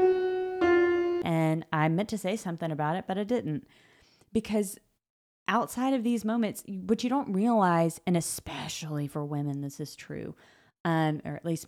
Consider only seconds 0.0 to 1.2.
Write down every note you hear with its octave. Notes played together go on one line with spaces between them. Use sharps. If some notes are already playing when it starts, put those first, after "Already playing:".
Already playing: F#4
F4